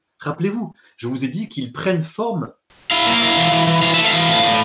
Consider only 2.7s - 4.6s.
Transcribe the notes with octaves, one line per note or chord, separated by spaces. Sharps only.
E4 F5
A#3
F5
E4
E3
E3
E3
E3 F5
A3 E5
F5
E3
A2
A2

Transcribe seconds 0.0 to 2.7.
Rappelez-vous, je vous ai dit qu'ils prennent forme